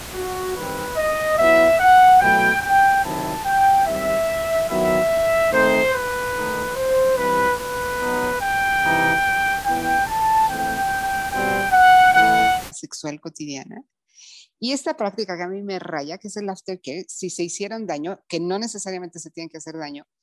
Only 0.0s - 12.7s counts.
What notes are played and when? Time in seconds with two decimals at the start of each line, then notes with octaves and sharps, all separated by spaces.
0.14 F#4
0.55 D#3 G3 C4 B4
0.97 D#5
1.38 F#3 B3 E4 E5
1.79 F#5
2.20 B2 F#3 A3 E4 G5
2.62 G5
3.03 C3 D#3 F#3 C4 E4 A5
3.45 G5
3.86 D#3 G3 C4 E5
4.69 D#3 F#3 B3 E4 E5
5.52 D#3 A3 C4 D#4 C5
5.93 B4
6.35 D#3 A3 D#4
6.76 C5
7.17 E3 G3 C4 E4 B4
7.58 B4
8.00 F#3 B3 D#4
8.42 G5
8.83 C3 E3 G3 D#4
9.65 E3 B3 E4 G5
10.07 A5
10.49 E3 A3 C4 G5
11.31 B2 G3 C4 G5
11.72 F#5
12.14 E3 A3 E4 F#5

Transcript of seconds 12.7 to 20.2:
sexual cotidiana. Y esta práctica que a mí me raya, que es el aftercare, si se hicieron daño, que no necesariamente se tienen que hacer daño,